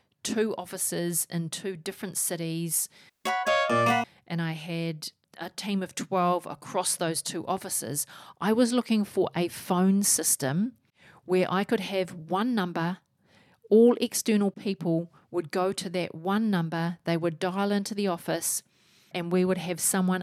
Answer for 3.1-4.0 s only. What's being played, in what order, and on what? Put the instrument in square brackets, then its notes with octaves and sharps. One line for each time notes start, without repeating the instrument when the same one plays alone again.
[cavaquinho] C#5 F#5 B5
[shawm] C#5 [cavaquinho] D#5 F5
[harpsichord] A#2 [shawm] D5
[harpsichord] A#3 [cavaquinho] F5 F#5 B5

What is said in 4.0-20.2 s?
and I had a team of 12 across those two offices, I was looking for a phone system where I could have one number. All external people would go to that one number, they would dial into the office, and we would have someone